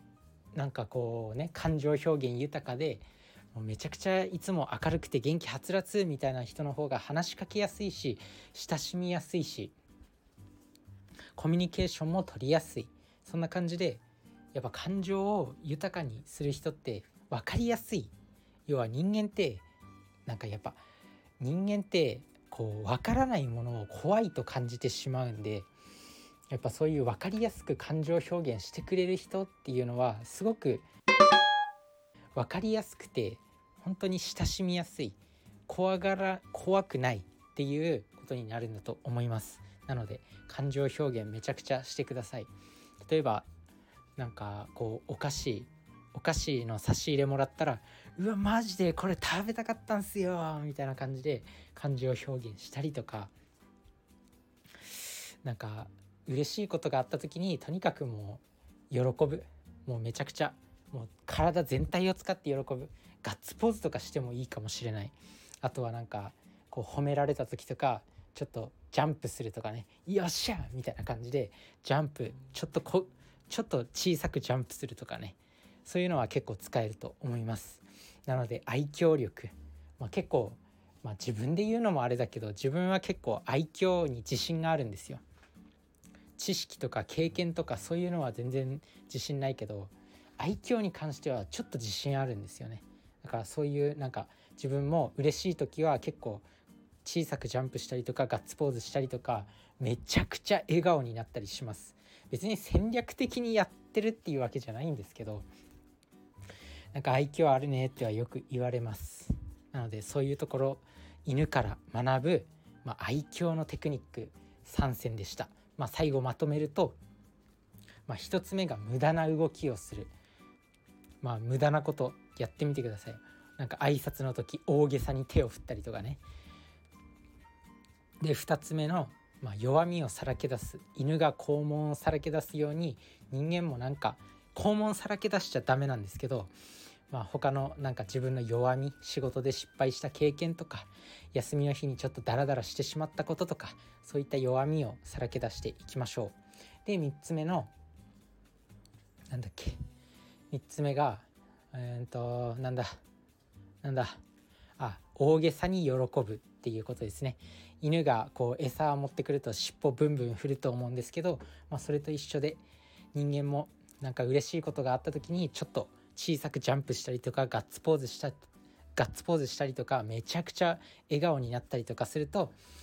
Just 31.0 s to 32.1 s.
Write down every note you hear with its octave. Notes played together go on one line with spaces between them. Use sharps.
C5
D5
G#5